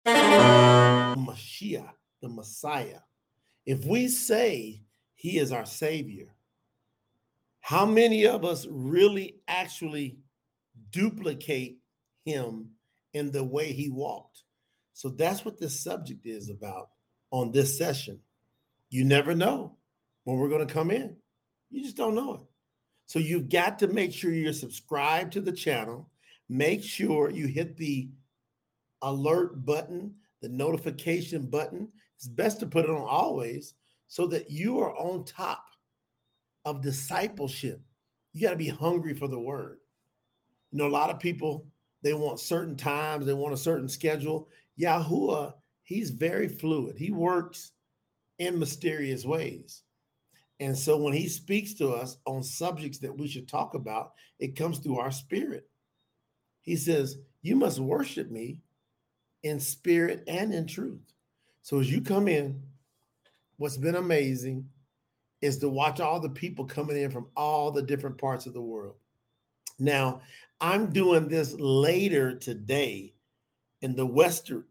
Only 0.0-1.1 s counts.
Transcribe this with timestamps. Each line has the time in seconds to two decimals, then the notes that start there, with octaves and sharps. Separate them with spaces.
0.06 A#3
0.14 D4
0.22 G#3
0.30 D4
0.38 B2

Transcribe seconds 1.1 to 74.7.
Mashiach, the Messiah, if we say he is our Savior, how many of us really actually duplicate him in the way he walked. So that's what this subject is about on this session. You never know when we're going to come in. You just don't know it. So you've got to make sure you're subscribed to the channel. Make sure you hit the alert button, the notification button. It's best to put it on always so that you are on top of discipleship. You got to be hungry for the word. You know, a lot of people they want certain times, they want a certain schedule. Yahuwah, he's very fluid. He works in mysterious ways. And so when he speaks to us on subjects that we should talk about, it comes through our spirit. He says, You must worship me in spirit and in truth. So as you come in, what's been amazing is to watch all the people coming in from all the different parts of the world. Now, I'm doing this later today in the western